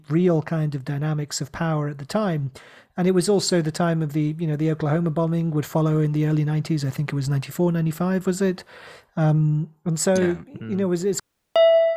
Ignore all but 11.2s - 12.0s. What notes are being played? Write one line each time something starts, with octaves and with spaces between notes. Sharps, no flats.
E5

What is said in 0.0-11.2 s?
real kind of dynamics of power at the time. And it was also the time of the, you know, the Oklahoma bombing would follow in the early 90s. I think it was 94, 95, was it? Um, and so, Yeah. you know, it was, it's